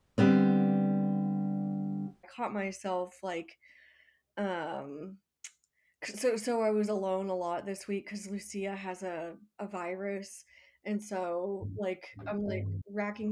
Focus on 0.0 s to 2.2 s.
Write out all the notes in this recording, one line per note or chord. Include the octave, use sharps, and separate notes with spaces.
D3 G3 B3 C4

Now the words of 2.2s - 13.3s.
caught myself like um so so I was alone a lot this week cuz Lucia has a a virus and so like I'm like racking